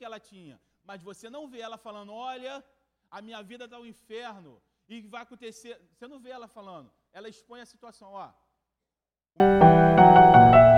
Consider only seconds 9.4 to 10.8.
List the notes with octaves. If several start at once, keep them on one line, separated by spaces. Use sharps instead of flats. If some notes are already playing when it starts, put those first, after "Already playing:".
Already playing: G3 F#5
E3 G5
F#3 F#5
F#5
A#2 F#5
E5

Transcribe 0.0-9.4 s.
ela tinha. Mas você não vê ela falando: olha, a minha vida está um inferno. E vai acontecer. Você não vê ela falando. Ela expõe a situação: ó, o